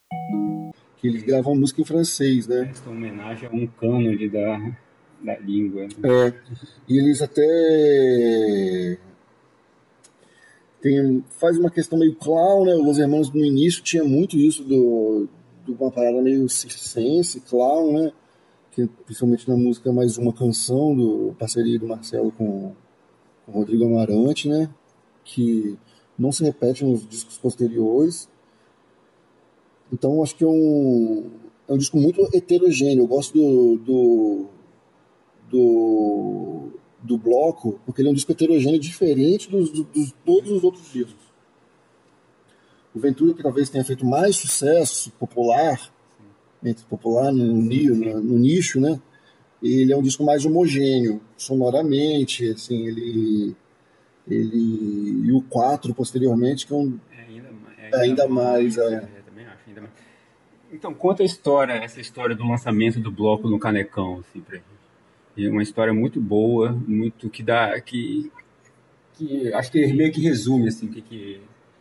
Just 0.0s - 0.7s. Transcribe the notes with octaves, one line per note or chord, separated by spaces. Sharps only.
E3 F#5
G#3 D#4
E3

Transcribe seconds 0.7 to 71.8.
que eles gravam música em francês, né? Esta homenagem a um cânone da, da língua. É, e eles até tem, faz uma questão meio clown, né? Os Hermanos no início tinha muito isso do, do uma parada meio circense, clown, né? Que, principalmente na música Mais Uma Canção, do parceria do Marcelo com, com o Rodrigo Amarante, né? Que não se repete nos discos posteriores então acho que é um, é um disco muito heterogêneo. Eu gosto do, do, do, do bloco, porque ele é um disco heterogêneo diferente dos, dos todos os outros discos. O Ventura, que talvez tenha feito mais sucesso popular, entre popular no, no, no nicho, né? Ele é um disco mais homogêneo, sonoramente, assim, ele ele e o 4 posteriormente que é um é ainda, é ainda, ainda mais, mais é. Então, conta a história, essa história do lançamento do bloco no Canecão, assim, pra gente. uma história muito boa, muito que dá, que, que acho que meio que resume, assim, o que que,